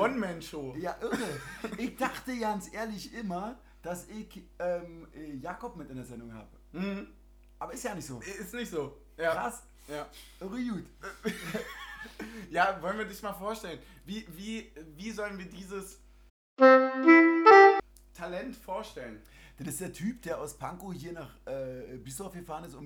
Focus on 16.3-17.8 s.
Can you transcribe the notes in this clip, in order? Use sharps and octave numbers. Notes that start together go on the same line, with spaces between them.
C4
E4
A4
G4